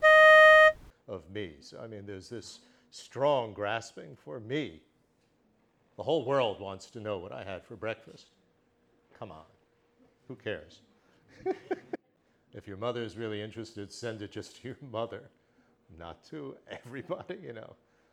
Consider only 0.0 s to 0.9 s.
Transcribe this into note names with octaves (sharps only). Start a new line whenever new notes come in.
D#5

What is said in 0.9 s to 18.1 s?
of me. So, I mean, there's this strong grasping for me. The whole world wants to know what I had for breakfast. Come on, who cares? if your mother is really interested, send it just to your mother, not to everybody, you know,